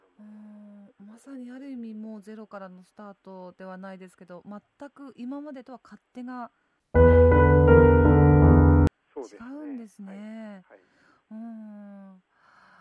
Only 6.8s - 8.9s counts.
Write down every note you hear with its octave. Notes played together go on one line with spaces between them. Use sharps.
E2 B4
B4
D3 B4
E2 A#4
D3
E2